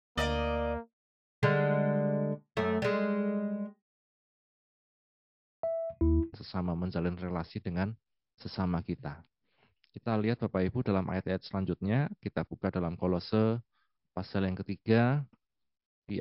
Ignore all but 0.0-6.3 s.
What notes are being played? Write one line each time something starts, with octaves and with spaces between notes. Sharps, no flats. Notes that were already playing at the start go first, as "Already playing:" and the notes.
D2 A#3 D5 D#5
D3 G3 G#3
F#2 A3
G3 G#3
E5
D#2 E4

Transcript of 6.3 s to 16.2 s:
sesama, menjalin relasi dengan sesama kita. Kita lihat Bapak Ibu dalam ayat-ayat selanjutnya, kita buka dalam kolose pasal yang ketiga, di